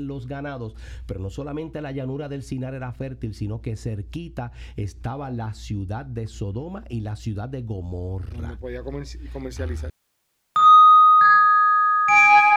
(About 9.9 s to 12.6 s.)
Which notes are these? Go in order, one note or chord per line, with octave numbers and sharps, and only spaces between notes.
D#6
G#6
G#5 D7